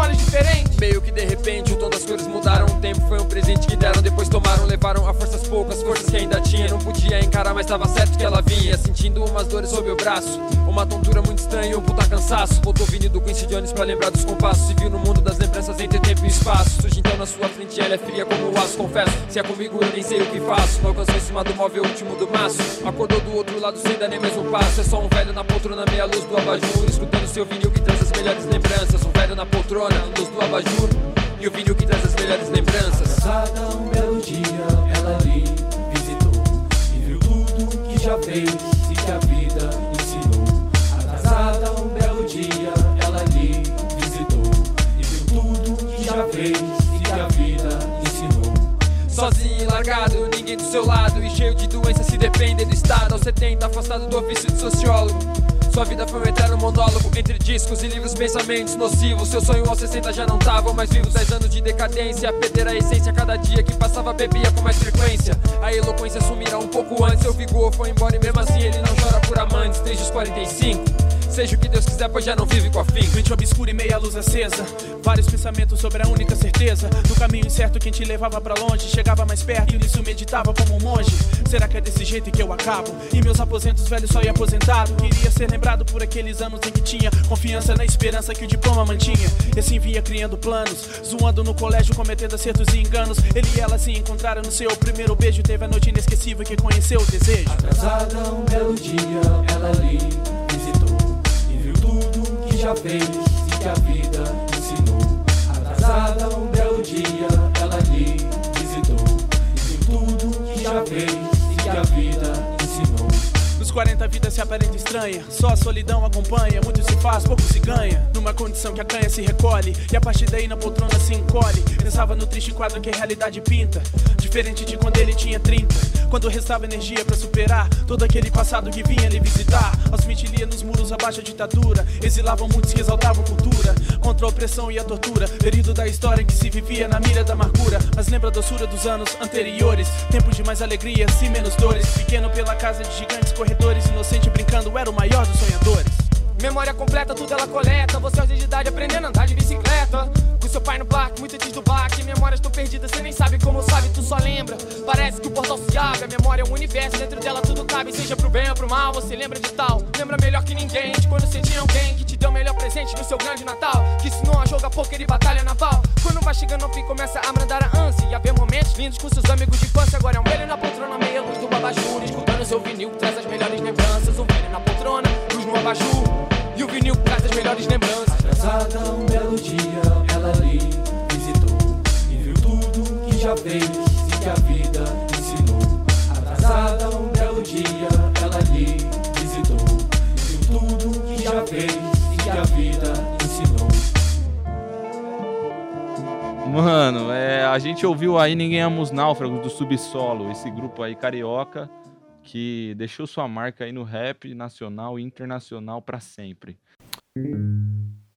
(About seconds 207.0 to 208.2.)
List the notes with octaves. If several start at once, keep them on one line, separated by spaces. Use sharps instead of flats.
C3
D3
G#2